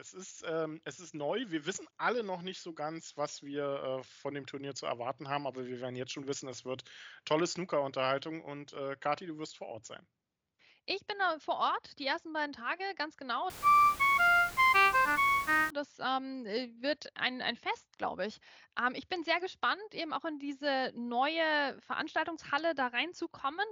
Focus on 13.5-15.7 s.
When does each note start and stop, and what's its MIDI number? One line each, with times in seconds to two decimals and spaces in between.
13.64 13.89 86
14.00 14.15 85
14.19 14.44 77
14.58 14.71 84
14.75 14.88 67
14.94 15.03 72
15.06 15.14 62
15.17 15.39 85
15.48 15.64 63